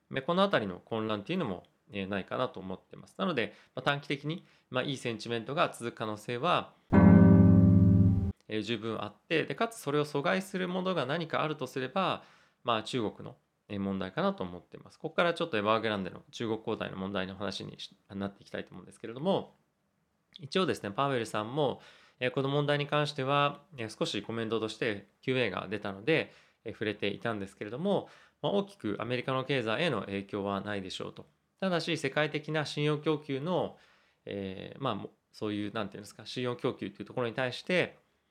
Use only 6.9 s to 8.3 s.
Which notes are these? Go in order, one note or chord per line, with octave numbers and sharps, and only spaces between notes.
F2 G#2 G3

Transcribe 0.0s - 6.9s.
このあたりの混乱っていうのもないかなと思ってます。なのでま、短期的にまいいセンチメントが続く可能性は